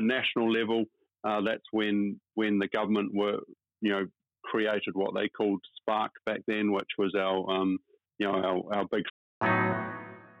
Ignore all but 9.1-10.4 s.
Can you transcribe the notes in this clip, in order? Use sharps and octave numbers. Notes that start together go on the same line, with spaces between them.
A2 F#3 B3 D#4